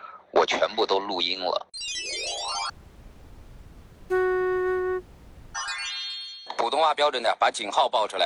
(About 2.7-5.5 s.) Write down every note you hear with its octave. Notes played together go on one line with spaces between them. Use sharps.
F#4